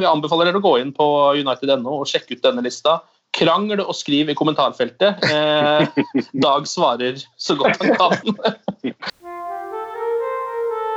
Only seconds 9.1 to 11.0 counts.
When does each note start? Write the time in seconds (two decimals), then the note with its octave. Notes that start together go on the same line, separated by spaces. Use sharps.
9.23 F4
9.47 G4
9.71 A4
9.86 A4
9.95 A#4
10.19 C5
10.43 A#4
10.68 A4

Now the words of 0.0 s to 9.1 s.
Vi anbefaler dere å gå inn på united.no og sjekke ut denne lista. Krangel og skriv i kommentarfeltet. Eh, Dag svarer så godt han kan.